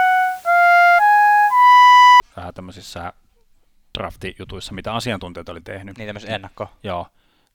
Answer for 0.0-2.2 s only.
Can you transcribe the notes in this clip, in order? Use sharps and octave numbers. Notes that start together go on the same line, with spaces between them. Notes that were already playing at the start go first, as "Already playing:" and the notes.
Already playing: F#5
F5
G#5
B5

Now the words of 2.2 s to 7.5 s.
tämmöisissä draftijutuissa, mitä asiantuntijat oli tehnyt, Niin tämmöisen ennakko. joo,